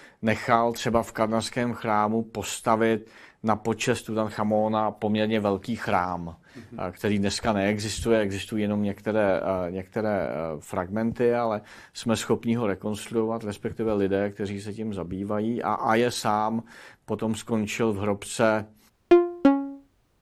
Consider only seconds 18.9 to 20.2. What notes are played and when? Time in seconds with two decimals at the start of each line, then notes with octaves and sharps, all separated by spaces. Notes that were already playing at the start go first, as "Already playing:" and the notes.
19.11 F4
19.45 C#4